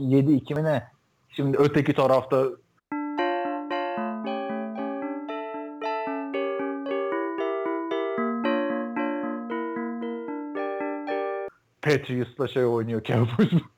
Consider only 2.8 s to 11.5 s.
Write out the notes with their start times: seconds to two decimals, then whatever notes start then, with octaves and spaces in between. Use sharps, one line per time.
2.92 D4
3.18 F4 C#5 F5 A5
3.45 D4
3.71 F4 C#5 F5 A5
3.97 A3
4.24 C#4 G4 C#5 G5
4.50 A3
4.75 C#4 G4 C#5 G5
5.02 D4
5.29 A4 E5 A5
5.54 D4
5.82 A4 E5 A5
6.07 C#4
6.34 G4 A#4 C#5
6.59 C#4
6.86 G4 A#4 C#5
7.12 E4
7.38 G4 A#4 E5
7.66 E4
7.91 G4 A#4 E5
8.18 A#3
8.44 D4 F4 C#5
8.70 A#3
8.97 D4 F4 C#5
9.23 A#3
9.50 E4 A#4
9.76 A#3
10.01 E4 A#4
10.28 D4
10.55 G4 A#4 D5 G5
10.81 D4
11.07 G4 A#4 D5 G5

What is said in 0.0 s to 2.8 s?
7-2 mi ne? Şimdi öteki tarafta